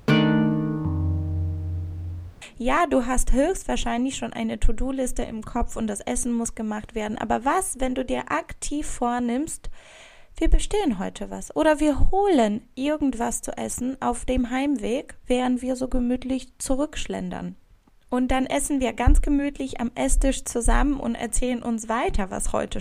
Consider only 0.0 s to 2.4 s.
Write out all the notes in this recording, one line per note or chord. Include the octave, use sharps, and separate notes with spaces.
D#3 A3 D4 D5
F2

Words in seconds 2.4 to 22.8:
Ja, du hast höchstwahrscheinlich schon eine To-Do-Liste im Kopf und das Essen muss gemacht werden, aber was, wenn du dir aktiv vornimmst, wir bestellen heute was oder wir holen irgendwas zu essen auf dem Heimweg, während wir so gemütlich zurückschlendern. Und dann essen wir ganz gemütlich am Esstisch zusammen und erzählen uns weiter, was heute